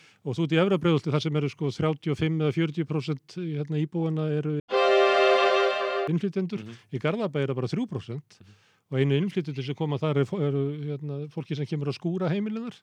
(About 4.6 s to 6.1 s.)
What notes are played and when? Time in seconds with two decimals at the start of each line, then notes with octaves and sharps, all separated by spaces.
4.72 G4 C5 D5 D#5 F5